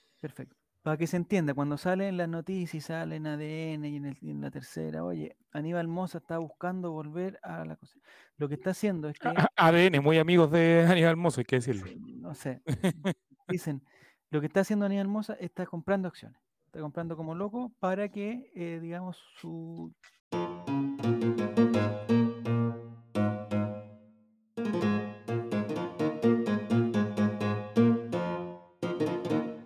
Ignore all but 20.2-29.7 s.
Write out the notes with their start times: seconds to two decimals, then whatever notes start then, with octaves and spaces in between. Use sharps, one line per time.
20.32 F2 F3
20.67 C#3
20.99 C#3
21.03 A#2
21.21 A#2
21.38 G#2 G#3
21.57 A#2 A#3
21.74 G#2 G#3
22.09 A#2 A#3
22.45 A#2
23.15 G#2
23.51 G#2
24.57 A#3
24.65 G#3
24.73 F3
24.81 G#2 G#3
25.28 A#2 A#3
25.51 G#2 G#3
25.69 D#3
25.76 F2 F3
25.99 D#2 D#3
26.22 A#2 A#3
26.46 G#2 G#3
26.70 A#2 A#3
26.94 G#2 G#3
27.17 G#2 G#3
27.40 G#2 G#3
27.76 A#2 A#3
28.12 F2 F3
28.83 F2 F3
29.00 D#3
29.06 F2 F3
29.25 F3
29.30 D#2 D#3